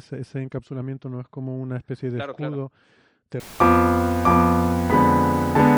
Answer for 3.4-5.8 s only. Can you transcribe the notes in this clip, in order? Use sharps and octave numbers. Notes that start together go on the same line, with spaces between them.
F2 F3 B3 D6
F2 F3 B3 D6
F2 D3 G#3 B3 B5
D3 G#3 B3 A5